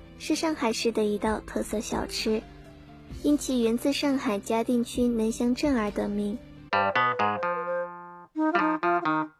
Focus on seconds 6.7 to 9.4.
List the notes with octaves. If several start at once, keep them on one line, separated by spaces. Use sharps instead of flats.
G2 G3 C5
D5
B2 B3 C5
B4
G#2 G#3
C5
F3
B4
C5
D#4
F4
G3
F3 D#4
F3 F4
F4
D#3 D#4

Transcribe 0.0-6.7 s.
是上海市的一道特色小吃，因其源自上海嘉定区南翔镇而得名。